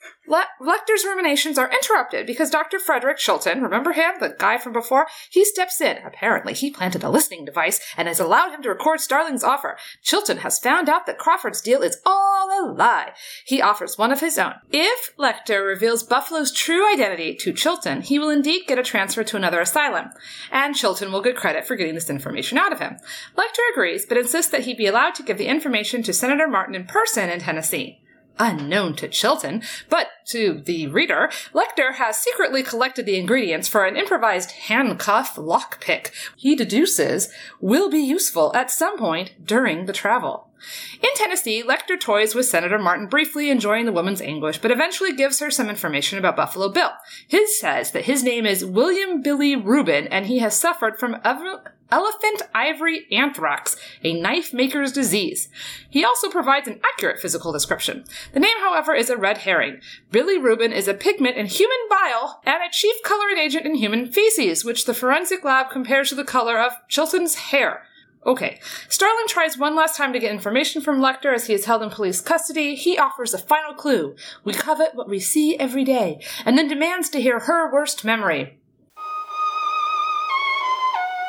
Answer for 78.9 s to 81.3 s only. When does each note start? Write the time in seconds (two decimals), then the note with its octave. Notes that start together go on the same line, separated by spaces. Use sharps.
78.98 D#6
79.31 D#6
80.30 C#6
80.63 C6
80.96 F#5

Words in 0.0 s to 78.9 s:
Le- Lecter's ruminations are interrupted because Dr. Frederick Chilton, remember him, the guy from before, he steps in. Apparently, he planted a listening device and has allowed him to record Starling's offer. Chilton has found out that Crawford's deal is all a lie. He offers one of his own. If Lecter reveals Buffalo's true identity to Chilton, he will indeed get a transfer to another asylum, and Chilton will get credit for getting this information out of him. Lecter agrees, but insists that he be allowed to give the information information to Senator Martin in person in Tennessee. Unknown to Chilton, but to the reader, Lecter has secretly collected the ingredients for an improvised handcuff lockpick he deduces will be useful at some point during the travel. In Tennessee, Lecter toys with Senator Martin briefly, enjoying the woman's anguish, but eventually gives her some information about Buffalo Bill. His says that his name is William Billy Rubin, and he has suffered from ev- elephant ivory anthrax, a knife maker's disease. He also provides an accurate physical description. The name, however, is a red herring. Billy Rubin is a pigment in human bile and a chief coloring agent in human feces, which the forensic lab compares to the color of Chilton's hair. Okay. Starling tries one last time to get information from Lecter as he is held in police custody. He offers a final clue. We covet what we see every day, and then demands to hear her worst memory.